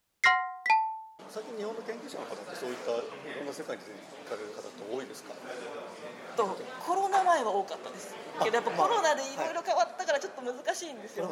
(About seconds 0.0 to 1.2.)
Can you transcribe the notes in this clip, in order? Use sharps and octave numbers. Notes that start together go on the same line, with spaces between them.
F#5 C6 F6 A#6 C7
A5 B6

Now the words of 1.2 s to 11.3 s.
うん最近日本の研究者の方ってそういったいろんな世界に行かれる方って多いですか？とコロナ前は多かったです。けどやっぱコロナでいろいろ変わったからちょっと難しいんですよね。